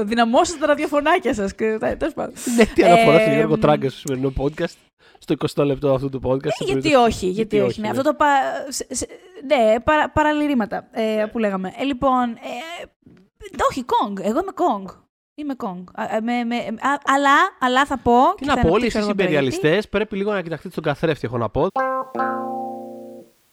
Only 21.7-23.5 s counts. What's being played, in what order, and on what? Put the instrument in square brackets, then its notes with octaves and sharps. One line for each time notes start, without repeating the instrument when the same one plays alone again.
[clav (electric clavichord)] C4 C5
A#2 C4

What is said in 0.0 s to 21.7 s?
Δυναμώστε τα ραδιοφωνάκια σας. Τέλος πάντων. Ναι, τι αναφορά στον Ε, Γιώργο Τράγκας στο σημερινό podcast. Στο 20 λεπτό αυτού του podcast. Ε, γιατί όχι, γιατί, όχι. Ναι, ναι. αυτό το πα... σε- σε- ναι, παρα, παραλυρήματα ε, που λέγαμε. Ε, λοιπόν, ε, όχι, Kong. Εγώ είμαι Kong. Είμαι Kong. Α, ε, με, με, α, αλλά, αλλά θα πω... Τι και να θα πω, όλοι αναπτύξω εσεί οι εγώ τώρα γιατί. υπεριαλιστέ πρέπει λίγο να κοιταχτείτε στον καθρέφτη, έχω να πω.